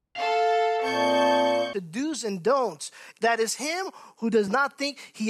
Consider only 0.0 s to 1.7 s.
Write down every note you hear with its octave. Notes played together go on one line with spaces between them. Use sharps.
A4 F5
A#2 C4 D#5 A5 C#6 G6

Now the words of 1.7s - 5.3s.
of do's and don'ts. That is him who does not think he